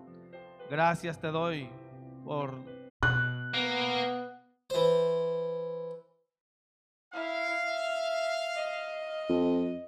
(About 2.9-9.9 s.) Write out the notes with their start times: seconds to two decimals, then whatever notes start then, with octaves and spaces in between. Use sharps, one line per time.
3.03 B2 F#6
3.54 A#3 B3
4.70 E3 C5
7.13 E4 F5
7.67 E5
8.56 D#5
9.29 F2